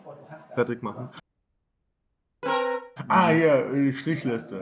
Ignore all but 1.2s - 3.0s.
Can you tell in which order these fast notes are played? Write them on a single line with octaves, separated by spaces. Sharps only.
B4 C4 A#4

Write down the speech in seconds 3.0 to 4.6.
Ah, hier, die Strichliste.